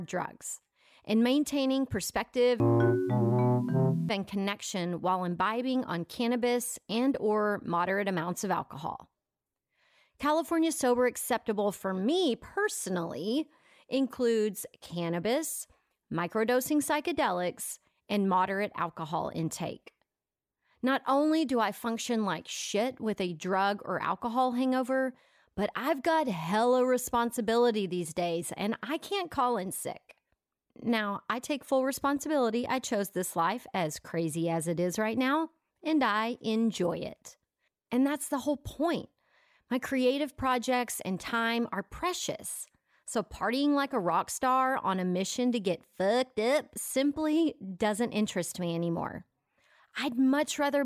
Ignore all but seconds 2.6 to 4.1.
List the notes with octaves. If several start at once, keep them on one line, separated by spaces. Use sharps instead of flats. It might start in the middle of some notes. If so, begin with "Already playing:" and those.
Already playing: A#2 C#4
F#4
B2 G#3
A#2
B2
B3
C3 E3